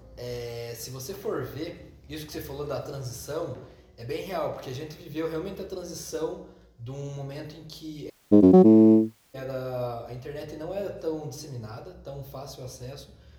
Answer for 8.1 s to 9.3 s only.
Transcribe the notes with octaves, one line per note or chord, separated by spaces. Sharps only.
G#2
F#2
F#3
A2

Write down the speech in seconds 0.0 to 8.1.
é, se você for ver, isso que você falou da transição, é bem real, porque a gente viveu realmente a transição de um momento em que